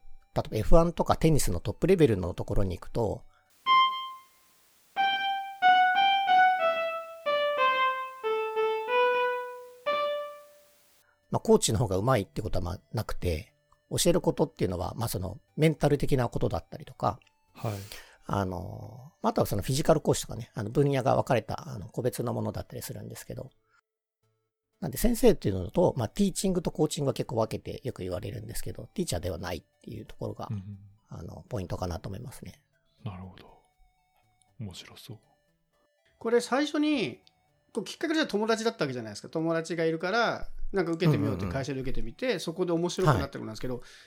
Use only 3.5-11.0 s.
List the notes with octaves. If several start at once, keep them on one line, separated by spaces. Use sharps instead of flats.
C6
G5
F#5
G5
F#5
E5
D5
C5
A4
A4
B4
D5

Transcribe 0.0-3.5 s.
例えば F1 とかテニスのトップレベルのところに行くと、